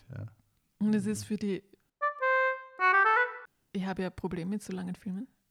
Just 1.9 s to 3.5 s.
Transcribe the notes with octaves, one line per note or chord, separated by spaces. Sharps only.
D5
C5
F#4
G4
A4
B4